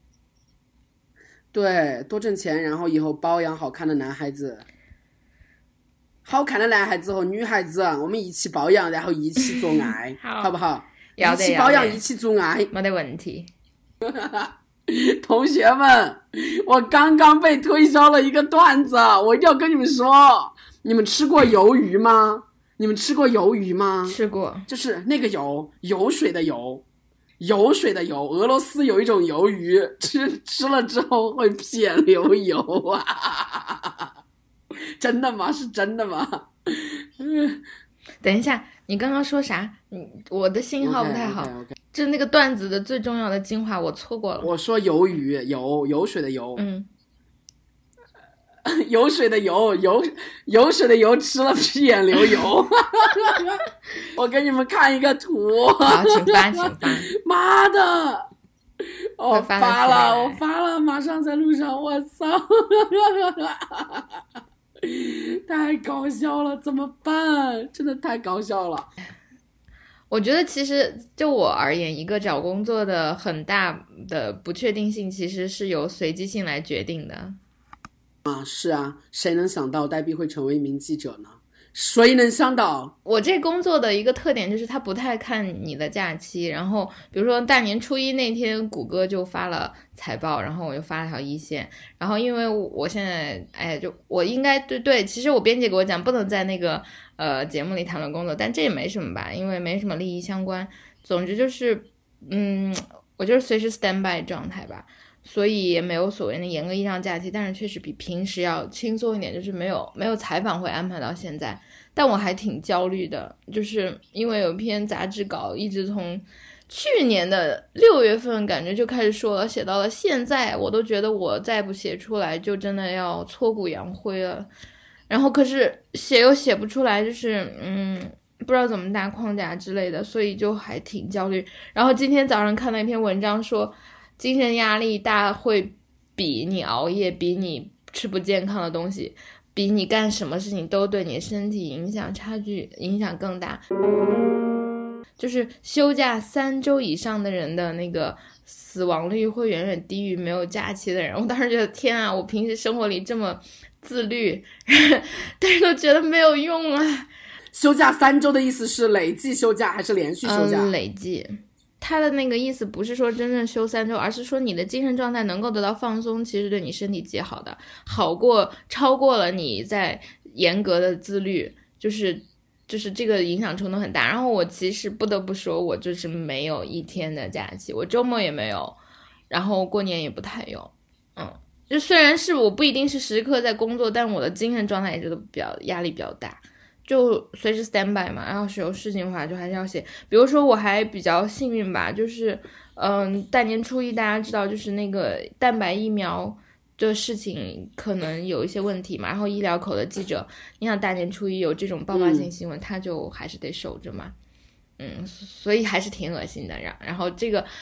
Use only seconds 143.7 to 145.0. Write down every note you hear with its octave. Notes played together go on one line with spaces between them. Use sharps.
G3
G#3
G3
G#3
A#3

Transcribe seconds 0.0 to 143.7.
对，多挣钱，然后以后包养好看的男孩子，好看的男孩子和女孩子，我们一起包养，然后一起做爱， 好不好？一起包养，一起做爱，没得问题。同学们，我刚刚被推销了一个段子，我一定要跟你们说，你们吃过鱿鱼吗？你们吃过鱿鱼吗？吃过，就是那个油，油水的油。油水的油，俄罗斯有一种鱿鱼，吃吃了之后会撇流油啊！真的吗？是真的吗？等一下，你刚刚说啥？你我的信号不太好，就那个段子的最重要的精华我错过了。我说鱿鱼，油油水的油。嗯。油水的油油有水的油吃了屁眼流油。我给你们看一个图。好，请发，请发。妈的！我发了，我发了，马上在路上。我操！太搞笑了，怎么办？真的太搞笑了。我觉得其实就我而言，一个找工作的很大的不确定性，其实是由随机性来决定的。啊，是啊，谁能想到黛碧会成为一名记者呢？谁能想到？我这工作的一个特点就是他不太看你的假期。然后，比如说大年初一那天，谷歌就发了财报，然后我就发了条一线。然后，因为我现在，哎，就我应该对对，其实我编辑给我讲，不能在那个呃节目里谈论工作，但这也没什么吧，因为没什么利益相关。总之就是，嗯，我就是随时 stand by 状态吧。所以也没有所谓的严格意义上假期，但是确实比平时要轻松一点，就是没有没有采访会安排到现在，但我还挺焦虑的，就是因为有一篇杂志稿一直从去年的六月份感觉就开始说了，写到了现在，我都觉得我再不写出来就真的要挫骨扬灰了，然后可是写又写不出来，就是嗯不知道怎么搭框架之类的，所以就还挺焦虑。然后今天早上看到一篇文章说。精神压力大会比你熬夜、比你吃不健康的东西、比你干什么事情都对你身体影响差距影响更大。